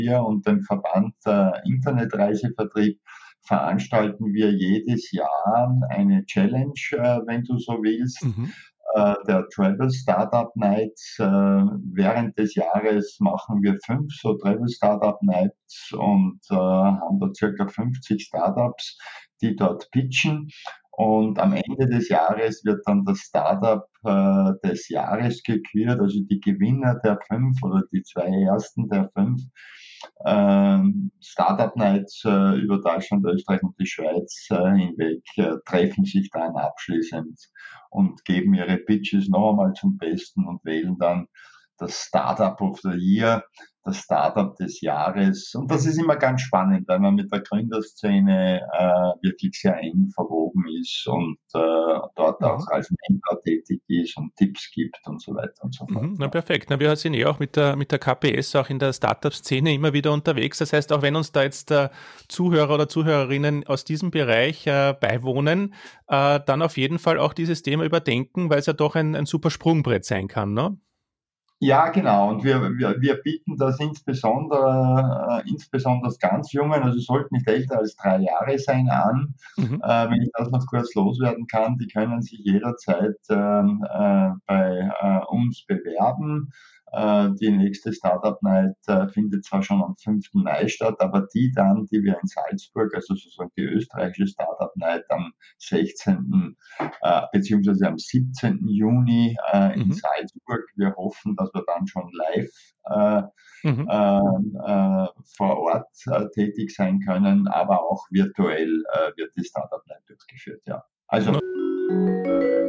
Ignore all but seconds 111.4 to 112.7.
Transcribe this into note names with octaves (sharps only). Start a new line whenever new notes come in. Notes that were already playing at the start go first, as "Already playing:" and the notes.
Already playing: F#4
C#4 E4
F#4
F#3 G#4
A#4
C#4 E4 C#5
B4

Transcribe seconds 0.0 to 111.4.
wir und dem Verband äh, Internetreisevertrieb veranstalten wir jedes Jahr eine Challenge, äh, wenn du so willst. Mhm. Äh, der Travel Startup Nights. Äh, während des Jahres machen wir fünf so Travel Startup Nights und äh, haben da circa 50 Startups, die dort pitchen. Und am Ende des Jahres wird dann das Startup äh, des Jahres gekürt, also die Gewinner der fünf oder die zwei ersten der fünf ähm, Startup Nights äh, über Deutschland, Österreich und die Schweiz äh, hinweg äh, treffen sich dann abschließend und geben ihre Pitches noch einmal zum Besten und wählen dann das Startup of the Year, das Startup des Jahres. Und das ist immer ganz spannend, weil man mit der Gründerszene äh, wirklich sehr eng verwoben ist und äh, dort ja. auch als Mentor tätig ist und Tipps gibt und so weiter und so fort. Mhm, na perfekt. Na, wir sind eh auch mit der, mit der KPS auch in der Startup-Szene immer wieder unterwegs. Das heißt, auch wenn uns da jetzt äh, Zuhörer oder Zuhörerinnen aus diesem Bereich äh, beiwohnen, äh, dann auf jeden Fall auch dieses Thema überdenken, weil es ja doch ein, ein super Sprungbrett sein kann, ne? Ja, genau. Und wir, wir, wir bieten das insbesondere, äh, insbesondere ganz Jungen, also sollten nicht älter als drei Jahre sein, an. Mhm. Äh, wenn ich das noch kurz loswerden kann, die können sich jederzeit ähm, äh, bei äh, uns bewerben. Äh, die nächste Startup Night äh, findet zwar schon am 5. Mai statt, aber die dann, die wir in Salzburg, also sozusagen die österreichische Startup Night am 16. Äh, beziehungsweise am 17. Juni in mhm. Salzburg. Wir hoffen, dass wir dann schon live mhm. vor Ort tätig sein können, aber auch virtuell wird die Startup Night durchgeführt, ja. Also